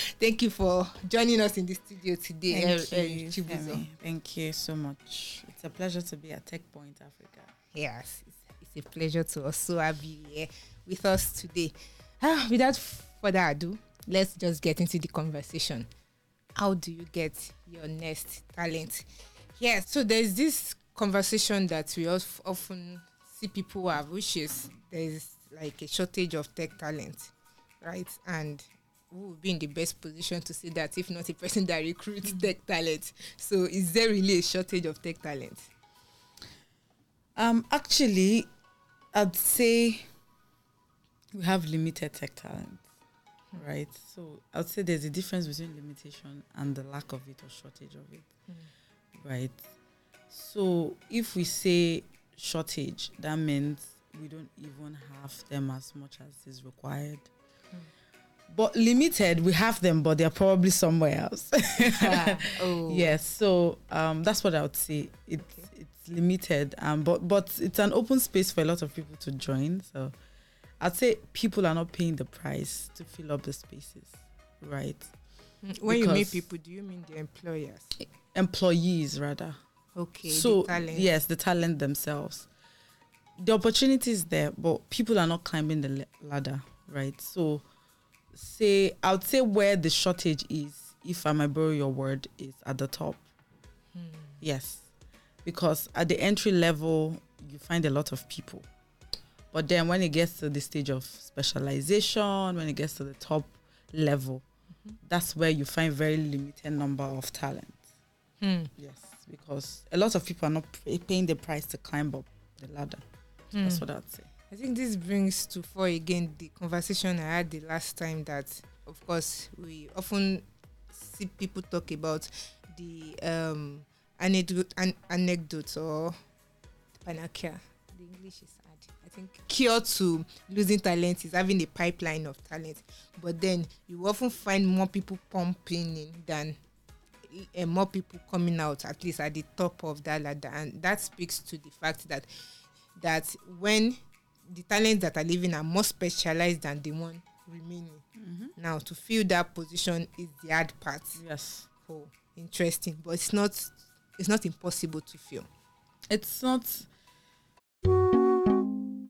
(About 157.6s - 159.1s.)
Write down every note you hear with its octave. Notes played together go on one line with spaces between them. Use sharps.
F#2 F#4
A#3 C#4
G#3 C4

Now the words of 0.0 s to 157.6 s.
Thank you for joining us in the studio today, Thank you, Chibuzo. Thank you so much. It's a pleasure to be at Tech Point Africa. Yes, it's, it's a pleasure to also have you here with us today. Ah, without further ado, let's just get into the conversation. How do you get your next talent? Yes, so there's this conversation that we often see people have, which is there's like a shortage of tech talent, right? And who will be in the best position to see that if not a person that recruits tech talent? So is there really a shortage of tech talent? Um, actually, I'd say we have limited tech talent right? So I would say there's a difference between limitation and the lack of it or shortage of it, mm. right? So if we say shortage, that means we don't even have them as much as is required. Mm. But limited, we have them, but they're probably somewhere else. oh. Yes, so um, that's what I would say. It's okay. it's limited, um, but but it's an open space for a lot of people to join. So I'd say people are not paying the price to fill up the spaces, right? Mm, when because you mean people, do you mean the employers? Employees, rather. Okay. So the yes, the talent themselves. The opportunity is there, but people are not climbing the ladder, right? So, say I would say where the shortage is, if I might borrow your word, is at the top. Hmm. Yes, because at the entry level, you find a lot of people but then when it gets to the stage of specialization, when it gets to the top level, mm-hmm. that's where you find very limited number of talent. Hmm. Yes, because a lot of people are not paying the price to climb up the ladder. Hmm. That's what I'd say. I think this brings to fore again the conversation I had the last time that, of course, we often see people talk about the um, anecdote, an anecdote or panacea. The English is hard. I think cure to losing talent is having a pipeline of talent, but then you often find more people pumping in than uh, more people coming out at least at the top of that ladder and that speaks to the fact that that when the talents that are living are more specialized than the one remaining. Mm-hmm. now to fill that position is the hard part. Yes. Oh interesting. But it's not it's not impossible to fill. It's not